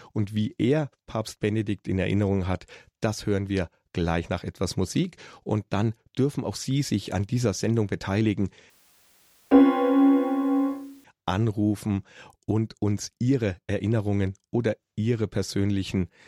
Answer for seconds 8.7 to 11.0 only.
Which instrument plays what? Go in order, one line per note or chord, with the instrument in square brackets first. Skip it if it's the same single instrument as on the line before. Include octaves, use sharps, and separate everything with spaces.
[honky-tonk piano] C4 C#4 F4 B4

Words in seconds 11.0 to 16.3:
anrufen und uns Ihre Erinnerungen oder Ihre persönlichen